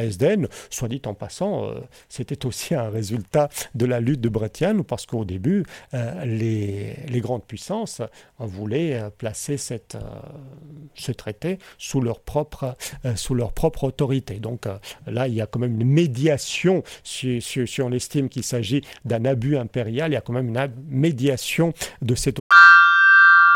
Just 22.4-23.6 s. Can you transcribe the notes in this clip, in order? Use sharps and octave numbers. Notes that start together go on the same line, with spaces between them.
D6 F6 G6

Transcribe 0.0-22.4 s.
SDN. Soit dit en passant, euh, c'était aussi un résultat de la lutte de Bretian, parce qu'au début, euh, les, grandes puissances voulaient euh, placer cette, ce traité sous leur, propre, autorité. Donc là, il y a quand même une médiation, si on estime qu'il s'agit d'un abus impérial, il y a quand même une médiation de cette